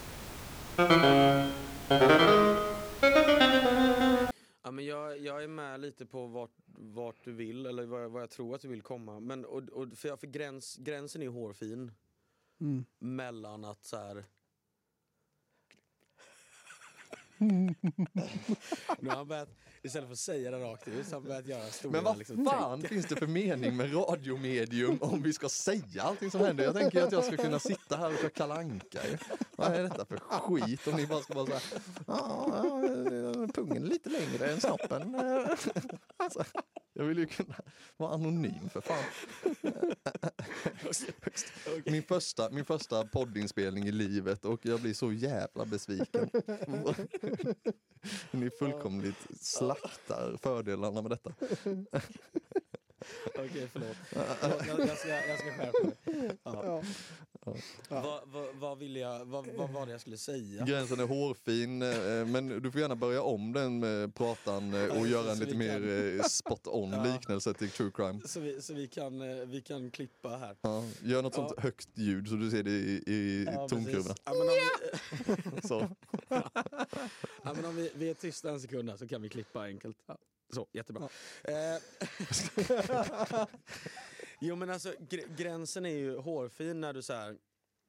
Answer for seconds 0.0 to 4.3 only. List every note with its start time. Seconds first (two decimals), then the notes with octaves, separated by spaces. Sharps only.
0.78 F3
0.90 E3
1.02 C#3
1.90 C#3
2.00 C3
2.09 D#3
2.19 E3
2.27 G#3
3.03 C#4
3.15 D#4
3.28 D4
3.40 C4
3.53 C4
3.65 B3
3.76 C4
3.88 B3
4.00 C4
4.12 B3